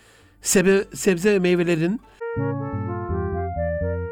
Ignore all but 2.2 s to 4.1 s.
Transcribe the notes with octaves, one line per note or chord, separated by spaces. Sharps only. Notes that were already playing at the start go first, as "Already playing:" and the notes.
Already playing: A#4
A2 C#3 C#4
A4
G2 A#2
F4
E2 G2 G4
F2 F5
E2 D5
F2 A#4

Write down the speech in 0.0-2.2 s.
Sebe, sebze ve meyvelerin